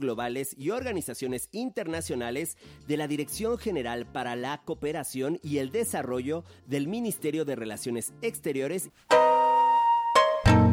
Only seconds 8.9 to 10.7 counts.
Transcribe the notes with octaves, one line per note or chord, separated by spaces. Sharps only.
C4 B4 D#5 A#5
C#5 D#5 C6
F#2 A#2 A#3 C4 D#4 A4